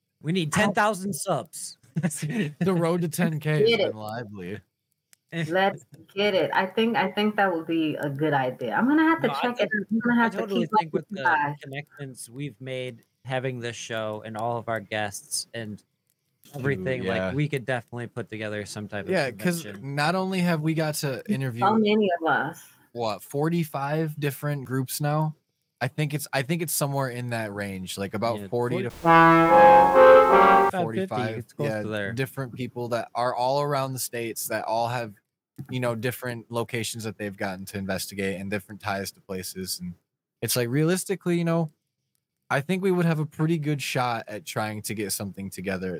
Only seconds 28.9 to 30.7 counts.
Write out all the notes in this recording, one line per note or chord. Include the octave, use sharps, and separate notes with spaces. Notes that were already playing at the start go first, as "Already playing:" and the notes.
E3
C#2 F#3 C5 G#5
C4 F#4 G#4 A4 C5
F#3 G3 A#3 C#4 G4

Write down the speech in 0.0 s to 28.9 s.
We need ten thousand subs. the road to 10k has Get been lively. Let's get it. I think I think that would be a good idea. I'm gonna have to No, I check think- it. I'm gonna I totally to keep think up with with the guys. connections we've made having this show and all of our guests and everything, yeah. like we could definitely put together some type of Yeah, because not only have we got to interview So many of us. what 45 different groups now. I think it's I think it's somewhere in that range, like about Yeah, 40 to